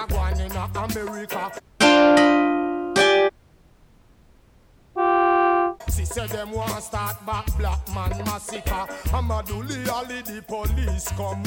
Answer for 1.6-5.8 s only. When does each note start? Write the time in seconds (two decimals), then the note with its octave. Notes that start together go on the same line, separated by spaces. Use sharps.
1.80 D4 F4 C5 F5 G5
2.17 D#5 B5
2.96 G4 D5 G5 G#5
4.98 F4 G4